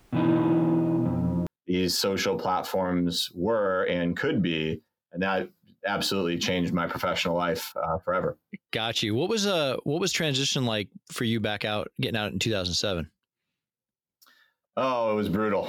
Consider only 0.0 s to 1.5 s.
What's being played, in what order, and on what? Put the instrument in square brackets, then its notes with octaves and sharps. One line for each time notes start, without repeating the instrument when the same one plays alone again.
[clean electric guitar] B2 E3 D#4
F2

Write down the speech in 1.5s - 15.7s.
these social platforms were and could be, and that absolutely changed my professional life uh, forever. Got you. What was uh what was transition like for you back out getting out in 2007? Oh, it was brutal.